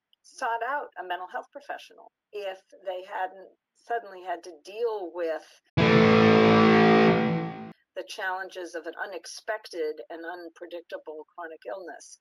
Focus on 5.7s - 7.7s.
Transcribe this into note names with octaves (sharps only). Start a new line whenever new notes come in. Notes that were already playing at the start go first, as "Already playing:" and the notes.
E3 A3